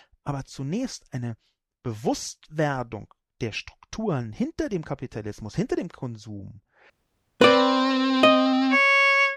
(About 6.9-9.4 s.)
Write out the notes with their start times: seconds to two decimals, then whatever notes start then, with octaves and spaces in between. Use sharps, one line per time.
7.41 C4 B4 D5
8.23 D#5
8.72 C#5